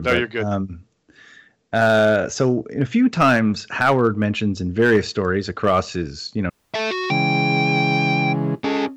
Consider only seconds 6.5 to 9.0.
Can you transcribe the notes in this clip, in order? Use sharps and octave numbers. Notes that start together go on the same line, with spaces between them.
A4 E5
F#4
C#3 E3 G#3 G5
C#4 F4 G#4 A4 D#5